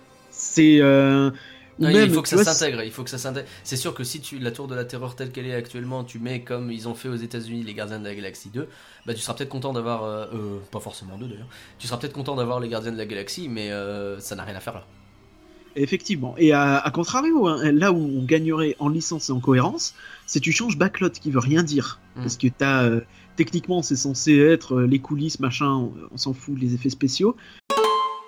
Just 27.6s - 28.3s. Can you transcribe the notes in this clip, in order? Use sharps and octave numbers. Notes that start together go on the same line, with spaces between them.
C#5
A4
C6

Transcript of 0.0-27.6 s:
C'est euh, Non, même, il faut que ça s'intègre. Il faut que ça s'intègre. C'est sûr que si tu la tour de la terreur telle qu'elle est actuellement, tu mets comme ils ont fait aux États-Unis les Gardiens de la Galaxie 2, bah tu seras peut-être content d'avoir, euh, euh, pas forcément deux d'ailleurs. Tu seras peut-être content d'avoir les Gardiens de la Galaxie, mais euh, ça n'a rien à faire là. Effectivement. Et à, à contrario, hein, là où on gagnerait en licence et en cohérence, c'est tu changes backlot qui veut rien dire. Mm. Parce que t'as, euh, techniquement, c'est censé être euh, les coulisses, machin, on, on s'en fout, les effets spéciaux.